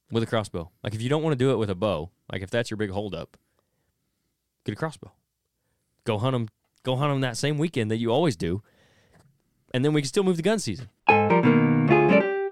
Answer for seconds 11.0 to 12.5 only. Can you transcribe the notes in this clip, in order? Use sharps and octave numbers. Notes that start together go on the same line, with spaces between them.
G#2 A4 G#5
F3 G3 A#4
B2 D#3 A#3
D2 A3 F4 G#4
F#3 G#3 C#4 G#4 A4 D5
G4